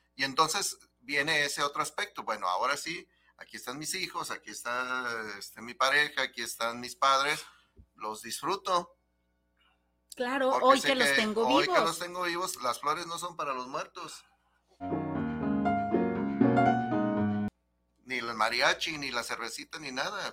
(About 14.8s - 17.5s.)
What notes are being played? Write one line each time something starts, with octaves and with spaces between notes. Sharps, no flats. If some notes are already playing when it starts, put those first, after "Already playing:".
Already playing: F#2 F5
D#3 F#3 C#4
D#2
C#3 G#3
G#2 F5
F#3 A#3 F4
C#2
B2 A#3 C#4
F5
A#2 F#5
G#3 D#4
G#2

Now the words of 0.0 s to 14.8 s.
Y entonces viene ese otro aspecto. Bueno, ahora sí, aquí están mis hijos, aquí está este, mi pareja, aquí están mis padres, los disfruto. Claro, hoy que, los tengo vivos. Hoy que los tengo vivos, las flores no son para los muertos,